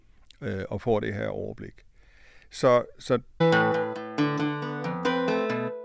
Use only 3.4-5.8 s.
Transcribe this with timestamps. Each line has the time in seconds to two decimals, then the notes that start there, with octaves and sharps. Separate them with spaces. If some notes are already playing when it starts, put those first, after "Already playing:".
Already playing: E3 B4
3.52 A2
3.74 A2
3.96 A2
4.18 D3
4.39 D3
4.62 B3
4.84 F2
5.05 C4 B4
5.28 A3
5.50 B2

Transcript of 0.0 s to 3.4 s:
øh, og får det her overblik. Så, så